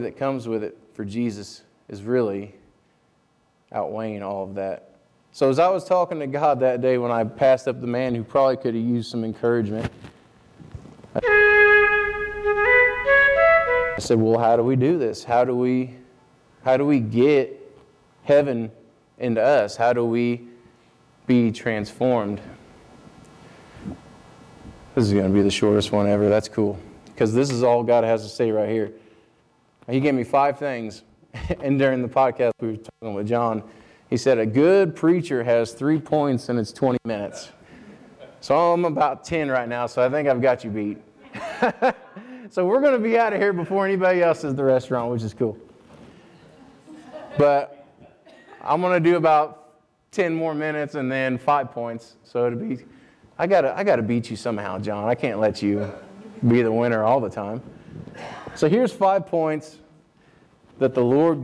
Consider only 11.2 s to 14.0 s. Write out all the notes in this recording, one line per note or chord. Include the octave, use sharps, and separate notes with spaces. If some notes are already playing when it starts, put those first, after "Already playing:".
B4
G#4
G#4
G#4
B4
C#5
E5
B4